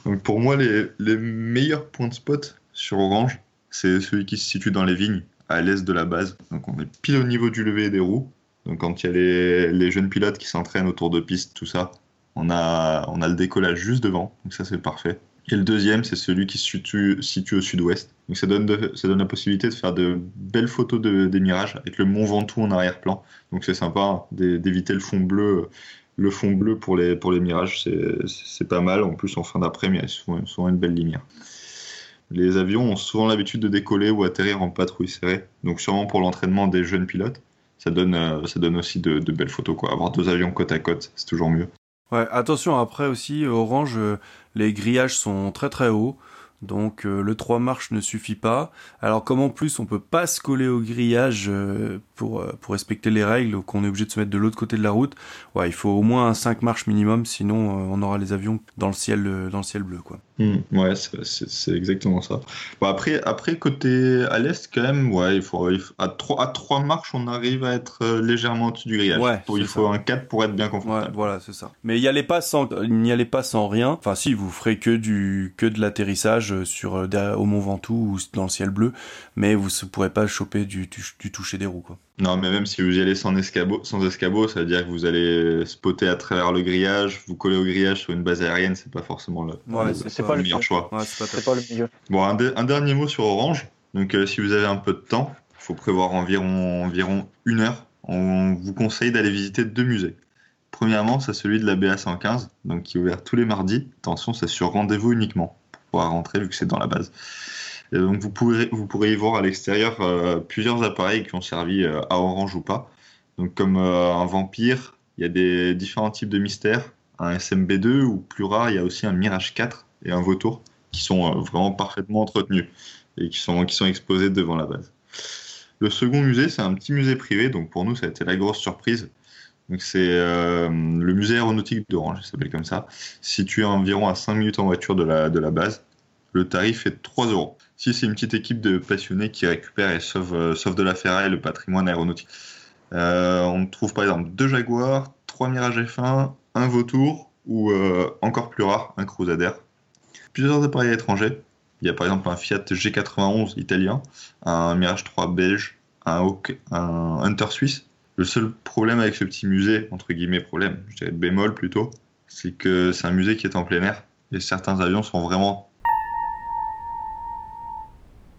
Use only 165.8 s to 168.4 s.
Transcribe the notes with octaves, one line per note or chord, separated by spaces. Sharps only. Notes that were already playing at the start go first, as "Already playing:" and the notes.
A5 A#5